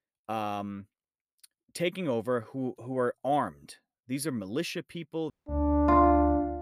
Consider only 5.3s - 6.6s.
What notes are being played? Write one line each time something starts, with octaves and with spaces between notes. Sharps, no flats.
D2 D4
F4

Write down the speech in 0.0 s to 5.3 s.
um, taking over who who are armed these are militia people.